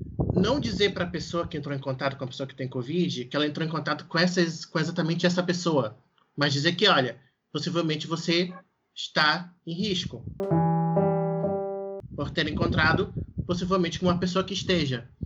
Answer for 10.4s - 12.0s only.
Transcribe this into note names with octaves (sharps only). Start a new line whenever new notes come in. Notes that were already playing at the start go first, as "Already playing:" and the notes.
Already playing: G3
E3
G3
G3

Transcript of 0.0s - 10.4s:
não dizer para a pessoa que entrou em contato com a pessoa que tem Covid que ela entrou em contato com, essas, com exatamente essa pessoa, mas dizer que, olha, possivelmente você está em risco